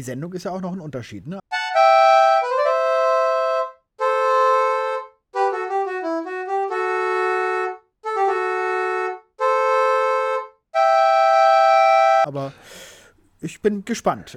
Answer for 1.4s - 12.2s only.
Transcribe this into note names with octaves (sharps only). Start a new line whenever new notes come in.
F#5 A5
E5 G5
B4
C5
D5
C5 E5
A4 C5
G4 B4
F#4 A4
G4
F#4
E4
F#4
G4
F#4 A4
A4
G4
F#4 A4
A4 C5
E5 G5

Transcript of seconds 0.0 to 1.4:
Sendung ist ja auch noch ein Unterschied, ne?